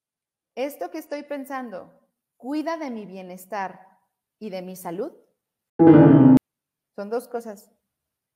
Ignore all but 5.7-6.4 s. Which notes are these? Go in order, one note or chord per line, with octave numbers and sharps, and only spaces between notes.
E3
D#3
D3
C#3
C3